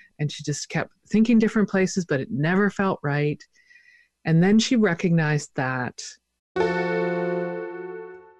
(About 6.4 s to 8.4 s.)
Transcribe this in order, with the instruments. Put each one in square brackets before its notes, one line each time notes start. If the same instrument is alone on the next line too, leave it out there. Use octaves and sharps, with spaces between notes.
[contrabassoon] F3 [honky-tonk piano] F#4 A4